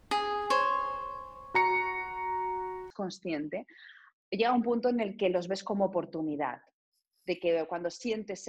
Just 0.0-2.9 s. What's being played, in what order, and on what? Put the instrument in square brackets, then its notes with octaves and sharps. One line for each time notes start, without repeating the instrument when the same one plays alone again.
[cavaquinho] G#4
C5 C#5
[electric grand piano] F#4 A#5 C#7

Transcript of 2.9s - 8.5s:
consciente, llega un punto en el que los ves como oportunidad, de que cuando sientes